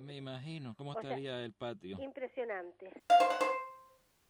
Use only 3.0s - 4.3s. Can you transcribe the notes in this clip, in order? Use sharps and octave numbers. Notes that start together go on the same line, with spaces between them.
F5
C5
F#5
C5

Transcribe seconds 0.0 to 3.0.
Me imagino cómo O sea, estaría el patio. Impresionante.